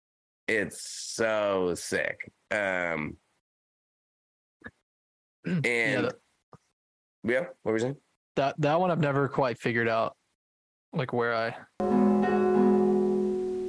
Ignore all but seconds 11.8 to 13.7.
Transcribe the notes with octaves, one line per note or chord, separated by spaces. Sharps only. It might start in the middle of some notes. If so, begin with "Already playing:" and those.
Already playing: G#2 F#4 C#5
E3 G#3 B3
G#2 F#4
E3 G#3 B3